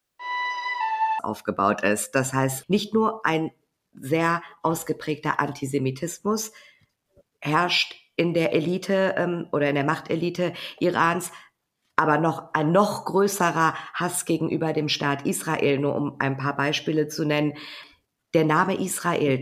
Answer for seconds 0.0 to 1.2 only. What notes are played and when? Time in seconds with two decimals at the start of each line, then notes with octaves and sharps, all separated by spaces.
0.23 B5
0.80 A5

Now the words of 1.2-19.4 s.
aufgebaut ist. Das heißt, nicht nur ein sehr ausgeprägter Antisemitismus herrscht in der Elite ähm, oder in der Machtelite Irans, aber noch ein noch größerer Hass gegenüber dem Staat Israel, nur um ein paar Beispiele zu nennen. Der Name Israel